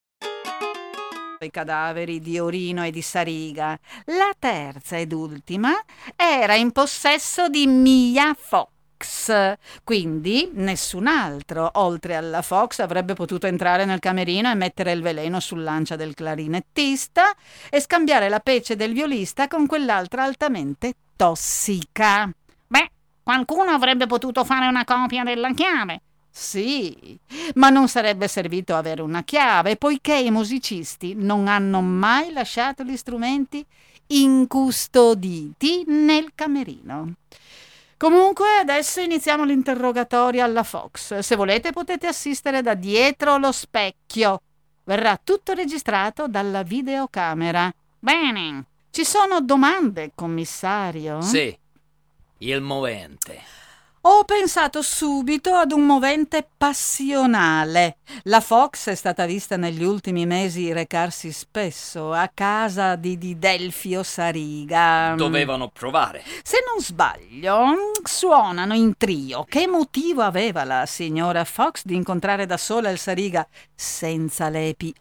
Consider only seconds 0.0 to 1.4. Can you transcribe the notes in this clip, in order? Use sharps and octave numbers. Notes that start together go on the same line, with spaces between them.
G#4 A#4 D5 A5
D#4 F4 F#5 C#6
F4 G#4
F4 G4
G#4 C#5
E4 D#6